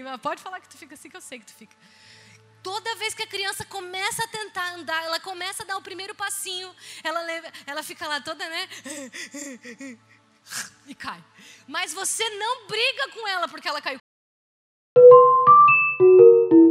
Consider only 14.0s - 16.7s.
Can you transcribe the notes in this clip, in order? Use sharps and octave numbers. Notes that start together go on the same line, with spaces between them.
B4
C6
D6
E7
F#4
A#4
E4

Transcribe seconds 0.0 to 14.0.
Mas pode falar que tu fica assim, que eu sei que tu fica. Toda vez que a criança começa a tentar andar, ela começa a dar o primeiro passinho, ela, leva, ela fica lá toda, né? e cai. Mas você não briga com ela porque ela caiu.